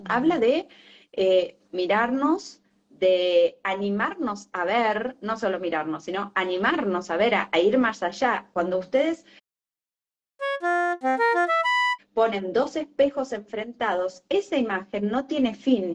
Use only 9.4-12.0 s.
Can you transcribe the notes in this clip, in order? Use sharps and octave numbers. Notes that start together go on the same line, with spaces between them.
C#5
F4
C4
A#4
F4
E5
B5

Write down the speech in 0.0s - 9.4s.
Habla de eh, mirarnos de animarnos a ver, no solo mirarnos, sino animarnos a ver, a, ir más allá. Cuando ustedes